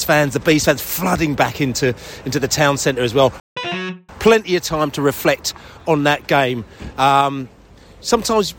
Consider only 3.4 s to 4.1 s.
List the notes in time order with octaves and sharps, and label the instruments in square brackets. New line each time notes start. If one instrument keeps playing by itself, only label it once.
[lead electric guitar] B4
F4
F#3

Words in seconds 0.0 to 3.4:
fans, the Bees fans flooding back into into the town centre as well.